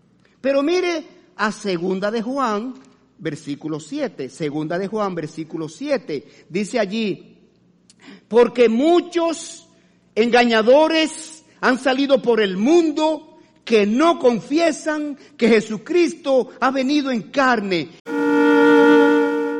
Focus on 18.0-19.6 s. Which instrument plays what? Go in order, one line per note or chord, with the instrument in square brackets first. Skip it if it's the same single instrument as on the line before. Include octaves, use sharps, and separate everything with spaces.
[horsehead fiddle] D4 A#4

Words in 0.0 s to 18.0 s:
Pero mire a segunda de Juan, versículo 7, segunda de Juan, versículo 7, dice allí, porque muchos engañadores han salido por el mundo que no confiesan que Jesucristo ha venido en carne.